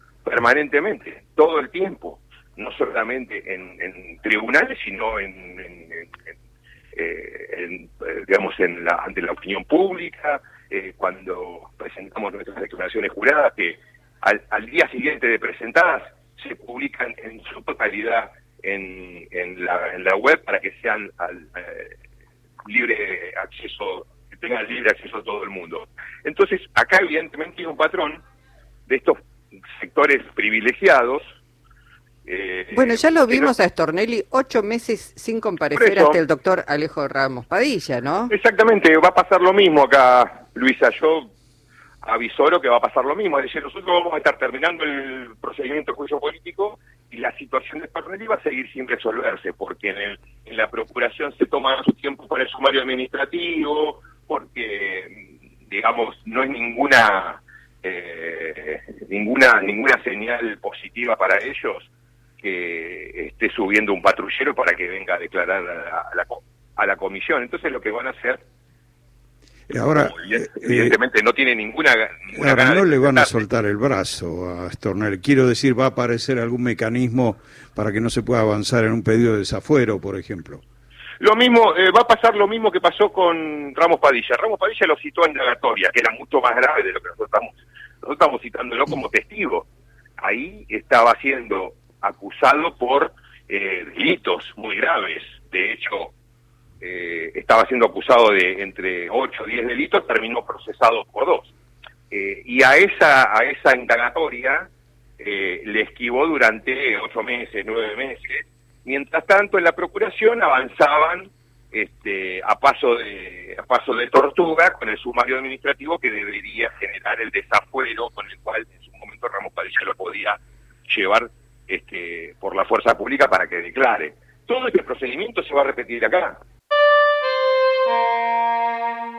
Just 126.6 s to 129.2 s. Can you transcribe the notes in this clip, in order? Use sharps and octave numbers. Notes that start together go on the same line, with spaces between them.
D5
C5
A#3